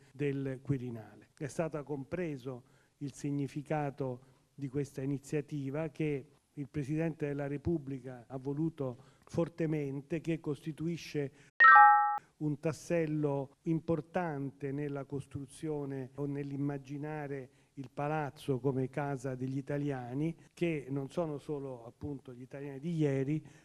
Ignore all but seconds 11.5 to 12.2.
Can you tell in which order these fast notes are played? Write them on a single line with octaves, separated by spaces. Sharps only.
A#6 E6 G6 D6 G#5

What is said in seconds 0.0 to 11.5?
del Quirinale. È stato compreso il significato di questa iniziativa che il Presidente della Repubblica ha voluto fortemente, che costituisce